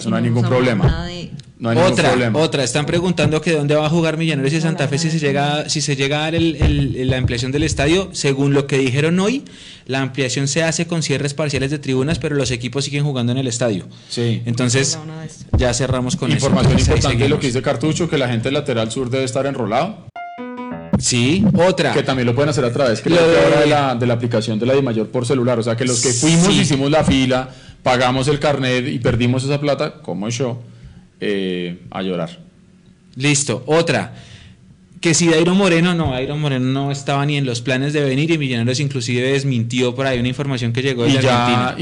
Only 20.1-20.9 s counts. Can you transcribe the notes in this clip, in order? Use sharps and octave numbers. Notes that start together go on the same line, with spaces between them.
F5
B3
B3
E2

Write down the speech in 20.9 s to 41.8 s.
Sí, otra. Que también lo pueden hacer a través que de- ahora de la, de la aplicación de la DIMAYOR por celular. O sea que los que fuimos, Sí. hicimos la fila, pagamos el carnet y perdimos esa plata, como yo, eh, a llorar. Listo, otra. Que si Dairo Moreno, no, Dairo Moreno no estaba ni en los planes de venir y Millonarios inclusive desmintió por ahí una información que llegó de Y ya, Argentina.